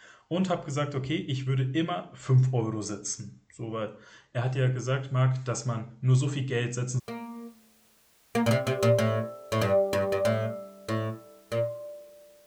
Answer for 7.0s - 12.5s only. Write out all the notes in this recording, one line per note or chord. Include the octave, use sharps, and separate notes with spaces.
A#3
A#3
A#2
C3
C3
A#2
A2
A2
G2
G2
G2
A2
A2
A#2